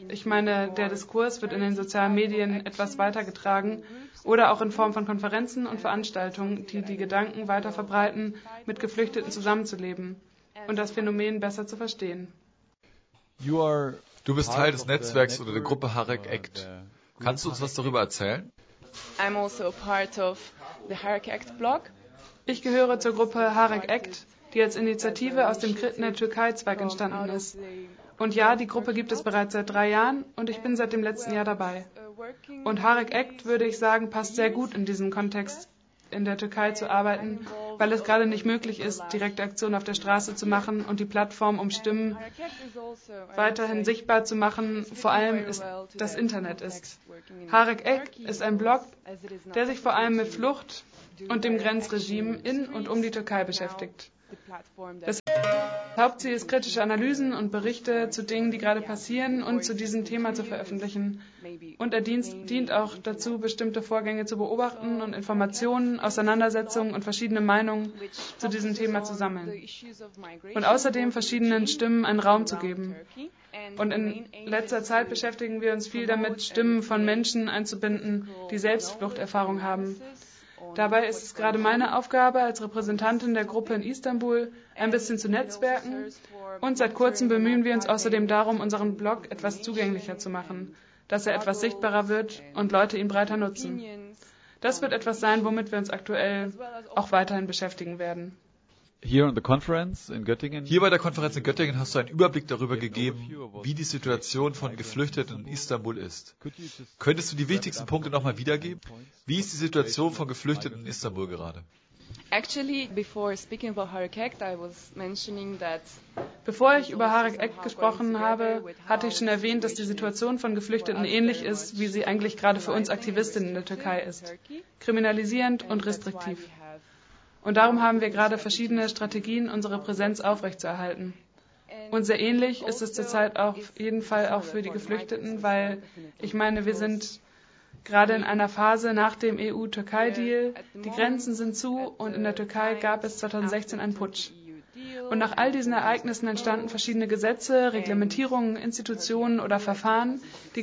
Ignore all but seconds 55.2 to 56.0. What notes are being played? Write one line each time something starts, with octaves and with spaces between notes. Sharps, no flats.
D#4
C3
G#3
C#4